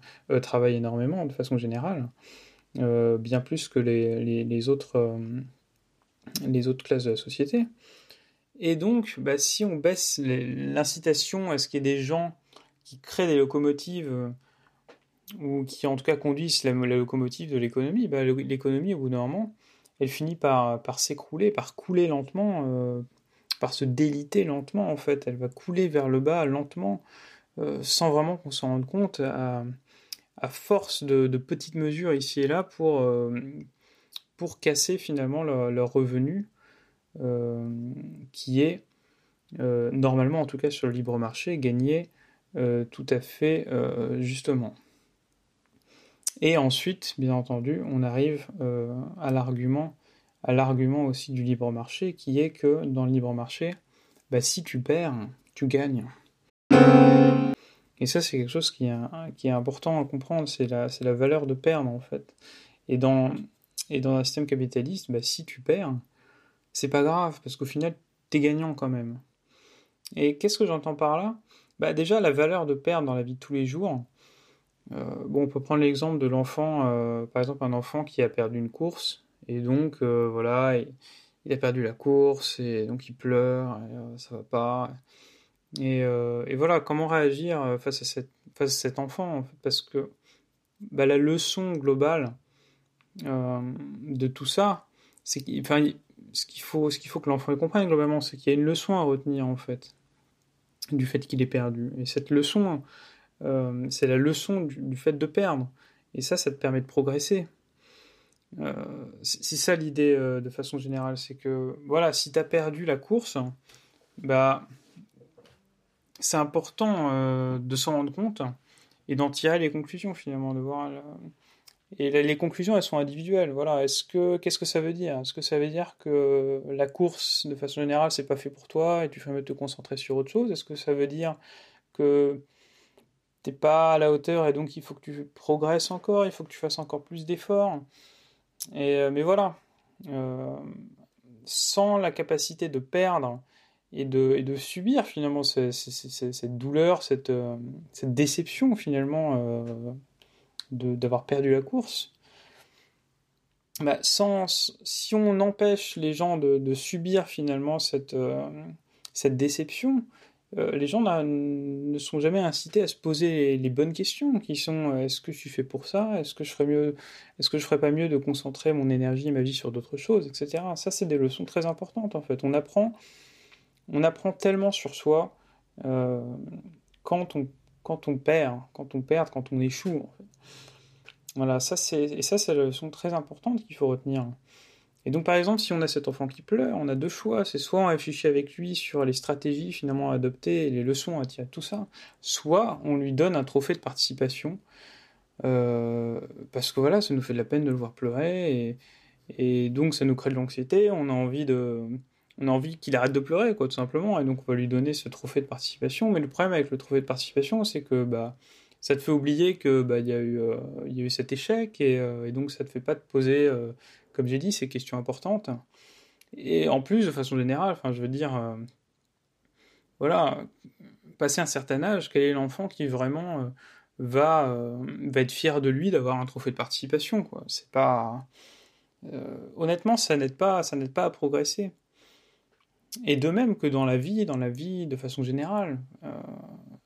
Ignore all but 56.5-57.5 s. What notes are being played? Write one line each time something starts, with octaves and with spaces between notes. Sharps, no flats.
C#3 A3 B3 C4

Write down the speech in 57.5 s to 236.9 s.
Et ça, c'est quelque chose qui est, qui est important à comprendre, c'est la, la valeur de perdre, en fait. Et dans, et dans un système capitaliste, bah, si tu perds, c'est pas grave, parce qu'au final, gagnant quand même. Et qu'est-ce que j'entends par là? Bah, Déjà, la valeur de perdre dans la vie de tous les jours, euh, bon, on peut prendre l'exemple de l'enfant, euh, par exemple un enfant qui a perdu une course, et donc, euh, voilà, il a perdu la course et donc il pleure, ça va pas. Et, et, voilà, comment réagir face à, cette, face à cet enfant Parce que bah, la leçon globale de tout ça, c'est qu'il, ce qu'il faut, ce faut que l'enfant comprenne globalement, c'est qu'il y a une leçon à retenir en fait du fait qu'il est perdu. Et cette leçon, euh, c'est la leçon du, fait de perdre. Et ça, ça te permet de progresser. Euh, c'est ça l'idée euh, de façon générale, c'est que voilà, si tu as perdu la course, bah c'est important de s'en rendre compte et d'en tirer les conclusions finalement, de voir et les conclusions elles sont individuelles. Voilà, est-ce que qu'est-ce que ça veut dire? Est-ce que ça veut dire que la course de façon générale c'est pas fait pour toi et tu ferais mieux te concentrer sur autre chose? Est-ce que ça veut dire que t'es pas à la hauteur et donc il faut que tu progresses encore, il faut que tu fasses encore plus d'efforts? Et, euh, mais voilà, euh, sans la capacité de perdre et de, et de subir finalement cette, cette douleur, cette, euh, cette, déception finalement d'avoir perdu la course, bah, sans, si on empêche les gens de, subir finalement cette, cette déception, euh, les gens ne sont jamais incités à se poser les, bonnes questions, qui sont euh, est-ce que je suis fait pour ça? Est-ce que je ferais mieux Est-ce que je ferais pas mieux de concentrer mon énergie et ma vie sur d'autres choses, etc. Ça, c'est des leçons très importantes en fait. On apprend, on apprend tellement sur soi euh, quand on quand on perd, quand on perd, quand on échoue. Voilà, ça c'est et ça c'est la leçon très importante qu'il faut retenir. Et donc, par exemple, si on a cet enfant qui pleure, on a deux choix. C'est soit on réfléchit avec lui sur les stratégies finalement à adopter, les leçons à tirer, tout ça, soit on lui donne un trophée de participation. Euh, parce que voilà, ça nous fait de la peine de le voir pleurer, et donc ça nous crée de l'anxiété. On a envie de, on a envie qu'il arrête de pleurer, quoi, tout simplement. Et donc on va lui donner ce trophée de participation. Mais le problème avec le trophée de participation, c'est que bah ça te fait oublier que bah y a eu euh, y a eu cet échec et, euh, et, donc ça te fait pas te poser euh, comme j'ai dit ces questions importantes et en plus de façon générale enfin je veux dire voilà passer un certain âge quel est l'enfant qui vraiment va va être fier de lui d'avoir un trophée de participation quoi c'est pas honnêtement ça n'aide pas ça n'aide pas à progresser et de même que dans la vie dans la vie de façon générale